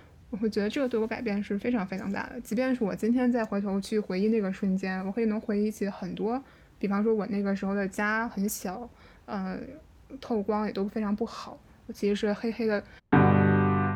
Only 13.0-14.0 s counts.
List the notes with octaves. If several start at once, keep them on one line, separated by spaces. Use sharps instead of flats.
G2 B2 D3 G3